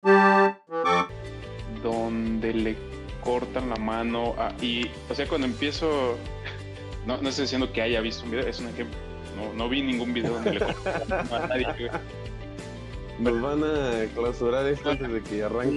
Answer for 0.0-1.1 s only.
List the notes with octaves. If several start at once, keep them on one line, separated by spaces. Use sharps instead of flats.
G3 G4 A5
E3
F2 C4 A4 C#6 D6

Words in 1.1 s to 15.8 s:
donde le cortan la mano y, o sea, cuando empiezo, no, no estoy diciendo que haya visto un video, es un ejemplo. No, no vi ningún video donde le cortan a nadie. Nos van a clausurar esto antes de que arranque.